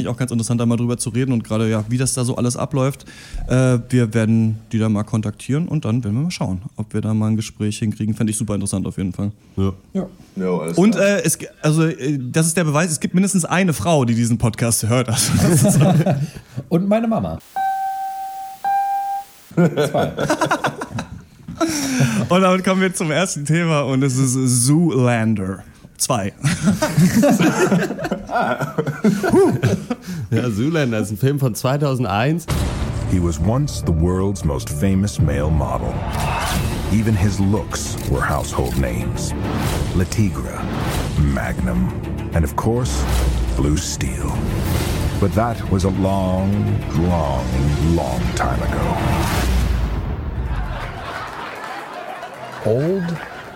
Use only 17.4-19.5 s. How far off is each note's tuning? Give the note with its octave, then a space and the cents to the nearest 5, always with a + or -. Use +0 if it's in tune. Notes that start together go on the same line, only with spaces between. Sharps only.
G5 -20
G5 +20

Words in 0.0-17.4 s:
eigentlich auch ganz interessant, da mal drüber zu reden und gerade ja, wie das da so alles abläuft. Äh, wir werden die da mal kontaktieren und dann werden wir mal schauen, ob wir da mal ein Gespräch hinkriegen. Fände ich super interessant auf jeden Fall. Ja. ja. ja und äh, es, also, äh, das ist der Beweis, es gibt mindestens eine Frau, die diesen Podcast hört. Also, und meine Mama.